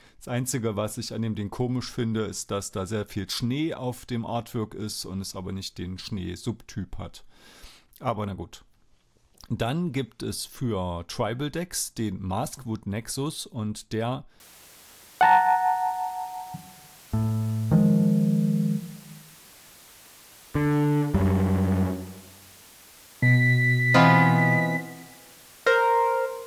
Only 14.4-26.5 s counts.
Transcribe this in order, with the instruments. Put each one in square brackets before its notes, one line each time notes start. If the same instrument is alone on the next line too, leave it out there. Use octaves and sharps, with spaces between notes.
[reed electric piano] F#5 A5 A#5
[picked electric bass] A2
D#3 F3 G#3
D3
F#2 G3
[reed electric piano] B2 [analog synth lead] B6
[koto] E3 B3 F4 [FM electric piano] C4 D#5
[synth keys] A#4 C5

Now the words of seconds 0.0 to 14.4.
Das Einzige, was ich an dem Ding komisch finde, ist, dass da sehr viel Schnee auf dem Artwork ist und es aber nicht den Schnee-Subtyp hat. Aber na gut. Dann gibt es für Tribal Decks den Maskwood Nexus und der